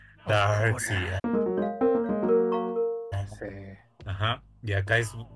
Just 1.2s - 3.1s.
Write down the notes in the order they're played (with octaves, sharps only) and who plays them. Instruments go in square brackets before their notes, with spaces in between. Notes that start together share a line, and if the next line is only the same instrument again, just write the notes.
[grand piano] A#3
[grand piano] G#3 [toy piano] A#4
[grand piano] F#3
[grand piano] G#3 [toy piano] C#5
[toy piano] F5
[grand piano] C4 [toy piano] A#4
[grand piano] A#3
[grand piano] G#3 [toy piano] C#5 F5
[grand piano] F#3 A#3
[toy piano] A#4
F5 A#5 C#6
A#4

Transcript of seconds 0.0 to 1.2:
dark. Sí.